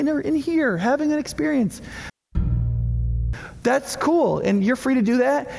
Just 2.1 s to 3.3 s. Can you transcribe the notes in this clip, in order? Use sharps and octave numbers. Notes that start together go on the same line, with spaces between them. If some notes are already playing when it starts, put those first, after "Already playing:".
A#1 D#2